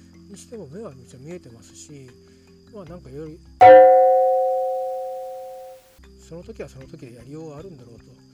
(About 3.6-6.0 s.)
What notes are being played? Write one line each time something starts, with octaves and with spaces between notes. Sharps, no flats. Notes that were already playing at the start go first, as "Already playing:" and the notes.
C5 F#5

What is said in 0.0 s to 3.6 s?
にしても目はめちゃ見えてますしまあなんかより